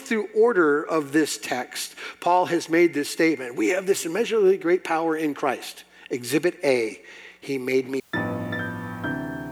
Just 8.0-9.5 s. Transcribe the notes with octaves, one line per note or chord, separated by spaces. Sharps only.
A1 G2 F3 B3 A6
A6
G6
D2 C3 E3 G6